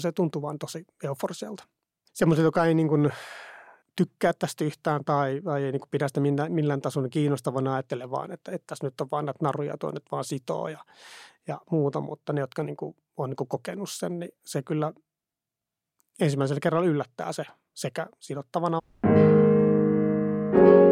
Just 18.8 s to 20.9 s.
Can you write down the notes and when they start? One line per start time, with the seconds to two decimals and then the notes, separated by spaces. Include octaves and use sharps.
19.04 G#2 D#3 A#3
20.53 F#3 A#3 C#4 G#4 C#5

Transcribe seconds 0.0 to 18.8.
Se tuntuu vaan tosi euforiselta. Semmoiset, joka ei niin kuin, tykkää tästä yhtään tai, tai ei niin kuin pidä sitä millään, millään tasolla kiinnostavana ajattelee vaan, että, että tässä nyt on vaan näitä naruja tuo nyt vaan sitoo ja, ja muuta, mutta ne, jotka niin kuin on niin kuin kokenut sen, niin se kyllä ensimmäisellä kerralla yllättää se sekä sidottavana